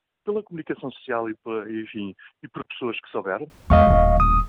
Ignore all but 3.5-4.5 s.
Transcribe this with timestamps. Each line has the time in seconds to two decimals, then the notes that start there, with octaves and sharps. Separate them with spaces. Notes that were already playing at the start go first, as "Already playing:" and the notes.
3.70 E2 G#3 D#5 F5 C#6
3.87 D#1 A1
4.20 D#6